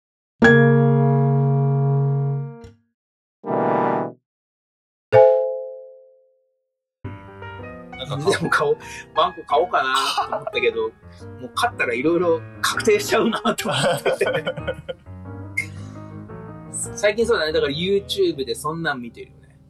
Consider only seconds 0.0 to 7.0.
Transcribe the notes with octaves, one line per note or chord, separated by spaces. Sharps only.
C#3 A#3 G#6
B2 D3 E3 G3 A3 A#3
A4 C5 E5 G#5